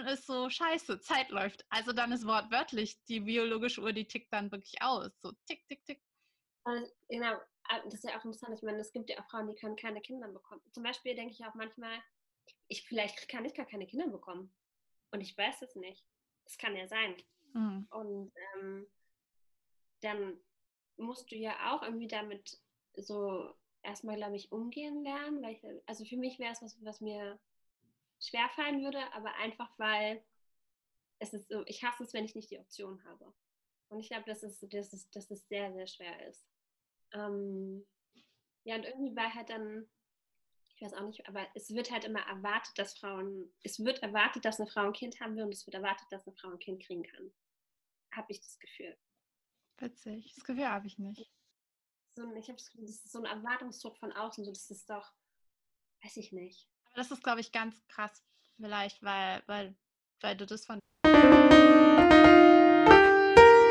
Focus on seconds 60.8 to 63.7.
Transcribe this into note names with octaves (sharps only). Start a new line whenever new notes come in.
D#4
D4
C4
D4
D#4
F4
D#4
F4
A4
G4
A#4